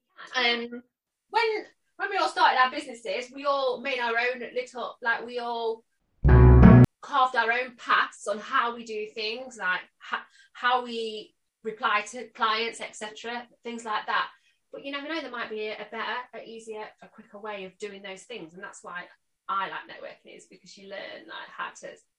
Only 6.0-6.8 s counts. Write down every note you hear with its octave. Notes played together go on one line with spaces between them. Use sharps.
C2 B2
B2 F#3 A3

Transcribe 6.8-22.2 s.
carved our own paths on how we do things like how, how we reply to clients etc things like that but you never know, there might be a, better, a easier, a quicker way of doing those things. And that's why I like networking is because you learn like how to